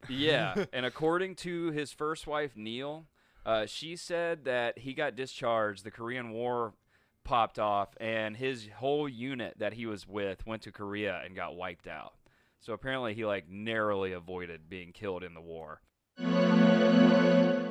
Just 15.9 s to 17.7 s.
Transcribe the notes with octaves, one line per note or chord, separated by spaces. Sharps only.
F3 A3 B3 C#5 F#6